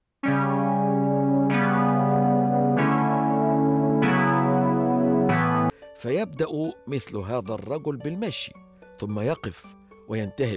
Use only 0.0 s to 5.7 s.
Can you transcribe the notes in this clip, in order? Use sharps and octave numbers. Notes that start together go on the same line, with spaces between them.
C#3 G3 C#4
C#3 G3 B3
D3 A3 C#4 E4
C#3 F#3 B3 E4
A2 E3 B3